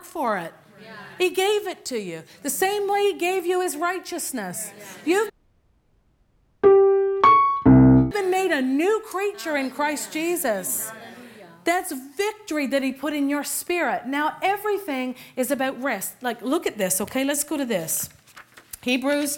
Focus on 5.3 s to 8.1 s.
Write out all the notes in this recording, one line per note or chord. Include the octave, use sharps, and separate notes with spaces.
G4
C#6
C2